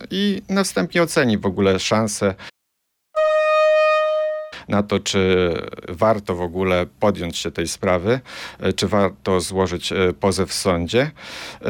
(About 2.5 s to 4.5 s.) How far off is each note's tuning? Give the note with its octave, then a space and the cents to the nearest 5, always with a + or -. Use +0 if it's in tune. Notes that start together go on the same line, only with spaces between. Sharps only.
D#5 -10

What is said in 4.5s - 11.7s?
na to, czy warto w ogóle podjąć się tej sprawy, e, czy warto złożyć e, pozew w sądzie